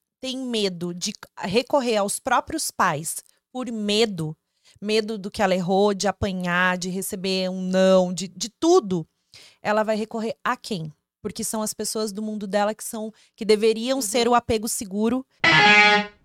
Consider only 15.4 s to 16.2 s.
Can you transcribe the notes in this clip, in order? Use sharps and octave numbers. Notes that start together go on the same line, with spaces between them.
E4
D#3
G#4
G#3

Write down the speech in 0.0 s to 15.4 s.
tem medo de recorrer aos próprios pais por medo, medo do que ela errou, de apanhar, de receber um não, de, de tudo, ela vai recorrer a quem? Porque são as pessoas do mundo dela que são que deveriam ser o apego seguro